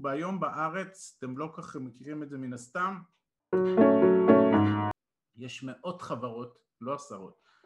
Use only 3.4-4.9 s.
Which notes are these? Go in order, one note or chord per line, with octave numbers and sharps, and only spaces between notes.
F#3
A3 C#4
F#3
A3 C#4
G#2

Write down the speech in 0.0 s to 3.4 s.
והיום בארץ, אתם לא ככה מכירים את זה מן הסתם,